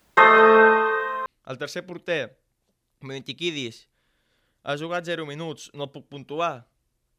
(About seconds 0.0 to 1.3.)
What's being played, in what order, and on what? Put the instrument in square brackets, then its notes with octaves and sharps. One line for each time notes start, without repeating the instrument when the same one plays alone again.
[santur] A3 C5 D#5
A3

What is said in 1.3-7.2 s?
El tercer porter, Mentiquidis, ha jugat 0 minuts, no puc puntuar.